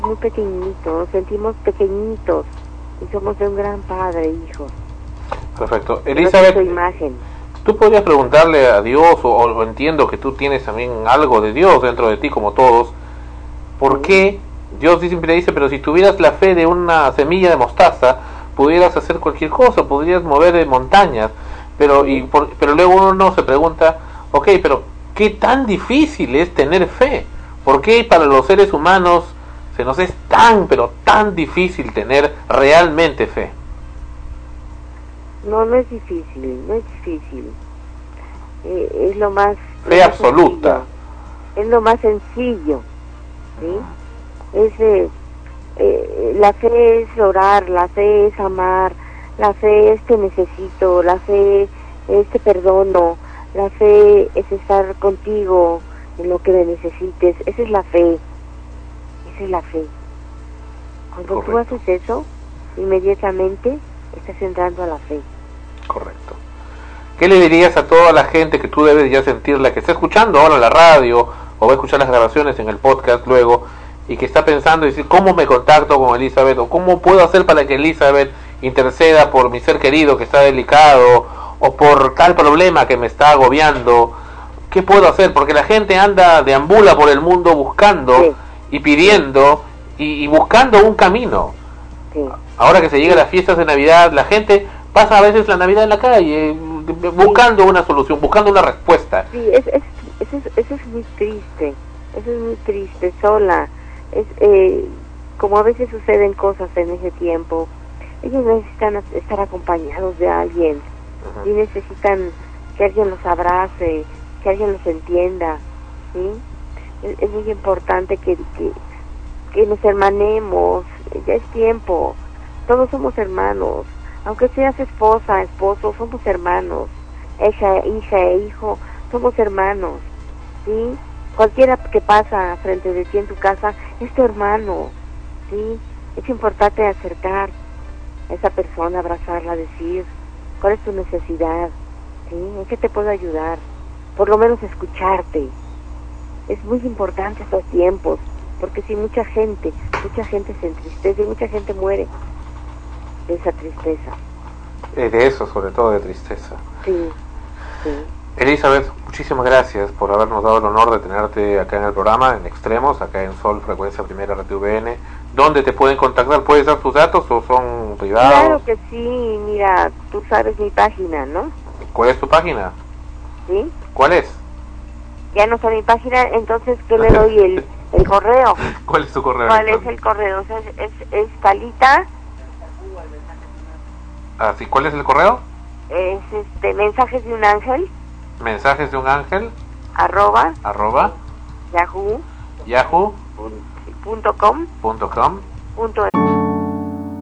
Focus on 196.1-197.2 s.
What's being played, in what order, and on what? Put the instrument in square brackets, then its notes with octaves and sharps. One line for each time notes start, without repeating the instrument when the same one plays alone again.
[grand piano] F#2 D3 A3 A5 C#6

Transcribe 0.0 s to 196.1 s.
muy pequeñitos, nos sentimos pequeñitos y somos de un gran padre, hijo. Perfecto. Elizabeth, imagen. Tú podrías preguntarle a Dios, o, o entiendo que tú tienes también algo de Dios dentro de ti, como todos, ¿por qué Dios siempre dice, pero si tuvieras la fe de una semilla de mostaza, pudieras hacer cualquier cosa, podrías mover montañas, pero, y por- pero luego uno se pregunta, ok, pero ¿qué tan difícil es tener fe? ¿Por qué para los seres humanos se nos es tan, pero tan difícil tener realmente fe? No, no es difícil, no es difícil. Eh, es lo más... Fe absoluta. sencillo. Es lo más sencillo, ¿sí? Es, eh, eh, la fe es orar, la fe es amar, la fe es te necesito, la fe es te perdono, la fe es estar contigo en lo que me necesites. Esa es la fe, esa es la fe. Cuando tú haces eso, inmediatamente estás entrando a la fe. Correcto. ¿Qué le dirías a toda la gente que tú debes ya sentir, la que está escuchando ahora en la radio o va a escuchar las grabaciones en el podcast luego y que está pensando y decir cómo me contacto con Elizabeth o cómo puedo hacer para que Elizabeth interceda por mi ser querido que está delicado o por tal problema que me está agobiando? ¿Qué puedo hacer? Porque la gente anda, deambula por el mundo buscando y pidiendo y, y buscando un camino. Ahora que se llega las fiestas de Navidad, la gente pasa a veces la Navidad en la calle buscando una solución, buscando una respuesta. Sí, es, es, eso, es, eso es muy triste, eso es muy triste, sola. Es eh, como a veces suceden cosas en ese tiempo. Ellos necesitan estar acompañados de alguien y necesitan que alguien los abrace, que alguien los entienda. ¿sí? Es, es muy importante que, que que nos hermanemos, ya es tiempo, todos somos hermanos, aunque seas esposa, esposo, somos hermanos, hija, hija e hijo, somos hermanos, ¿sí? Cualquiera que pasa frente de ti en tu casa es tu hermano, ¿sí? Es importante acercar a esa persona, abrazarla, decir cuál es tu necesidad, ¿sí? ¿En qué te puedo ayudar? Por lo menos escucharte. Es muy importante estos tiempos, porque si mucha gente, mucha gente se entristece y mucha gente muere esa tristeza. Eh, de eso, sobre todo de tristeza. Sí, sí. Elizabeth, muchísimas gracias por habernos dado el honor de tenerte acá en el programa, en Extremos, acá en Sol Frecuencia Primera RTVN. ¿Dónde te pueden contactar? ¿Puedes dar tus datos o son privados? Claro que sí, mira, tú sabes mi página, ¿no? ¿Cuál es tu página? ¿Sí? ¿Cuál es? Ya no sé mi página, entonces ¿qué le doy el, el correo? ¿Cuál es tu correo? ¿Cuál es el correo? O sea, es, es Talita, Ah, sí, ¿Cuál es el correo? es este, mensajes de un ángel, Mensajes de un ángel, arroba, arroba, yahoo, yahoo.com, punto com, punto